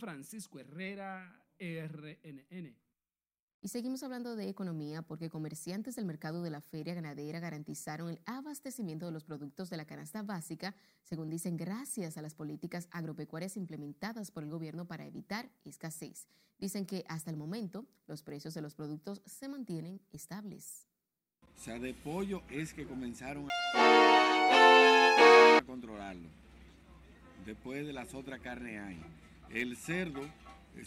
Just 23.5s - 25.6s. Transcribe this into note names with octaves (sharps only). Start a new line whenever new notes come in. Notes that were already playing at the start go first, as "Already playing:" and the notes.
Already playing: F5
A#3 D#4 F#4 A4
F#5
C4 F4 A4
G#5
A#3 D#4 F#4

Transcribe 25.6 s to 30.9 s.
a controlarlo. Después de las otras carnes hay. El cerdo eh,